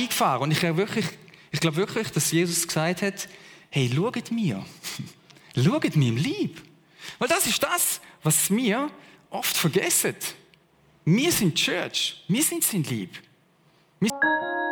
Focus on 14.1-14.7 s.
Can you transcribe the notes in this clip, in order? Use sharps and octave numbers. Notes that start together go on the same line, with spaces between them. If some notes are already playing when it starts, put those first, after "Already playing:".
Already playing: C#4
D#4 G#6
F4